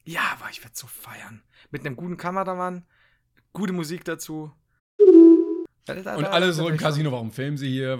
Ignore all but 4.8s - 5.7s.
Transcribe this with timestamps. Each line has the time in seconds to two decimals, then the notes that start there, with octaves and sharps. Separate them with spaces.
5.00 G#4
5.06 F#4
5.12 E4